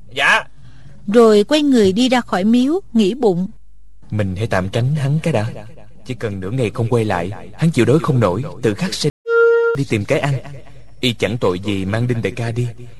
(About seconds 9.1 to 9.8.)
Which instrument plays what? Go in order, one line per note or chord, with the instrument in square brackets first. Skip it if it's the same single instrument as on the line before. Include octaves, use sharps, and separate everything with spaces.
[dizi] A#4